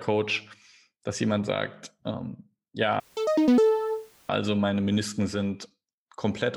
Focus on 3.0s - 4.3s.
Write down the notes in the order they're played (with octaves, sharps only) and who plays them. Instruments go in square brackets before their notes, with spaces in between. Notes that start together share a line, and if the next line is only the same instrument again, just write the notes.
[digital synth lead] A4
D#5
D#4
B3
A4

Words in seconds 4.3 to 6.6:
also meine Menisken sind komplett